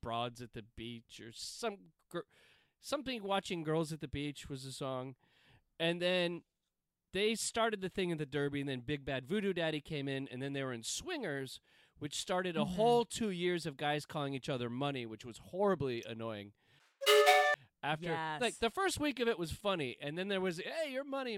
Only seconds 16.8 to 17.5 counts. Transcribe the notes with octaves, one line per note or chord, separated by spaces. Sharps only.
C#5
G#4 D5
F#5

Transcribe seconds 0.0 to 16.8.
"Broads at the Beach" or some gr- something. Watching girls at the beach was a song, and then they started the thing in the Derby, and then Big Bad Voodoo Daddy came in, and then they were in Swingers, which started a mm-hmm. whole two years of guys calling each other money, which was horribly annoying.